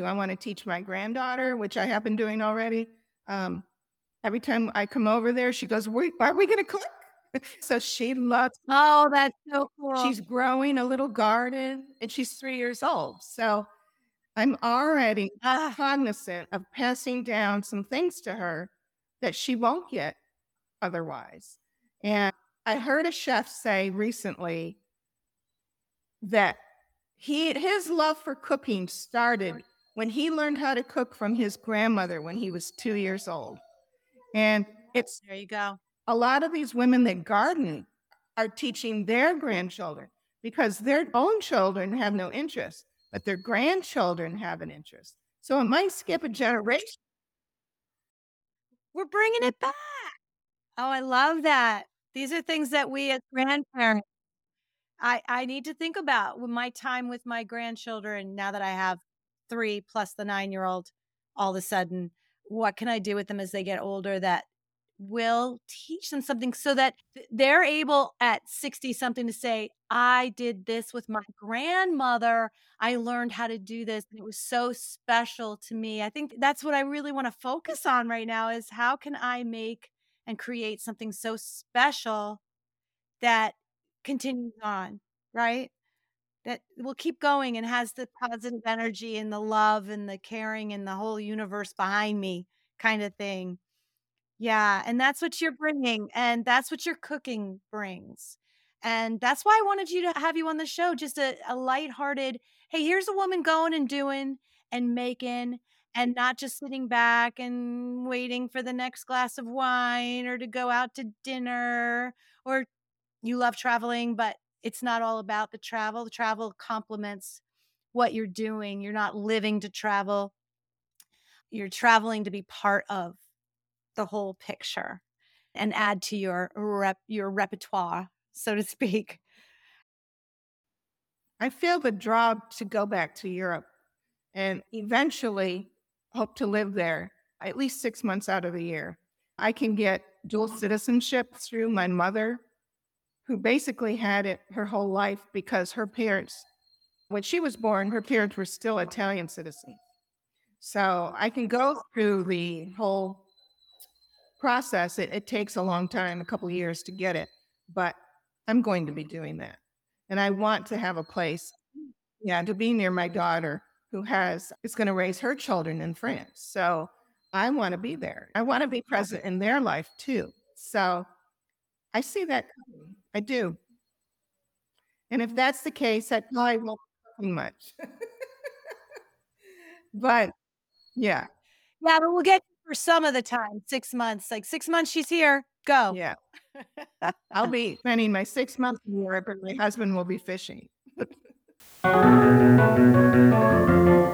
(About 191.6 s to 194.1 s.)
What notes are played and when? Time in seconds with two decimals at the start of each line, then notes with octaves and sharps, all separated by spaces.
191.84 F#3 F#4
191.94 G#4
192.03 B2 A4
192.13 G#4
192.22 B2
192.40 B2
192.58 A3 B4
192.76 B2
192.94 B2 C#5
193.13 B2
193.31 A3 D5
193.41 C#5
193.50 F2 D5
193.67 F2 F5
193.86 F3 D5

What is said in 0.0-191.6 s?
I want to teach my granddaughter, which I have been doing already. Um, every time I come over there, she goes, Are we going to cook? so she loves. Oh, that's so cool. She's growing a little garden and she's three years old. So I'm already ah. cognizant of passing down some things to her that she won't get otherwise. And I heard a chef say recently that he his love for cooking started when he learned how to cook from his grandmother when he was two years old. And it's there you go a lot of these women that garden are teaching their grandchildren because their own children have no interest, but their grandchildren have an interest. So it might skip a generation. We're bringing it back. Oh, I love that. These are things that we as grandparents, I, I need to think about with my time with my grandchildren now that I have three plus the nine year old all of a sudden. What can I do with them as they get older that will teach them something so that they're able at 60 something to say, I did this with my grandmother. I learned how to do this. And it was so special to me. I think that's what I really want to focus on right now is how can I make and create something so special that continues on, right? That will keep going and has the positive energy and the love and the caring and the whole universe behind me kind of thing. Yeah, and that's what you're bringing, and that's what your cooking brings. And that's why I wanted you to have you on the show, just a, a lighthearted, hey, here's a woman going and doing and making and not just sitting back and waiting for the next glass of wine or to go out to dinner or you love traveling, but it's not all about the travel. The travel complements what you're doing. You're not living to travel. You're traveling to be part of the whole picture and add to your rep, your repertoire, so to speak. I feel the draw to go back to Europe and eventually hope to live there at least six months out of the year. I can get dual citizenship through my mother, who basically had it her whole life because her parents, when she was born, her parents were still Italian citizens. So I can go through the whole process, it, it takes a long time, a couple years to get it, but I'm going to be doing that. And I want to have a place, yeah, to be near my daughter who has, is going to raise her children in France. So I want to be there. I want to be present in their life too. So I see that coming. I do. And if mm-hmm. that's the case, that probably won't be much. but yeah. Yeah, but we'll get for some of the time, six months. Like six months, she's here. Go. Yeah. I'll be spending my six months in Europe, and my husband will be fishing.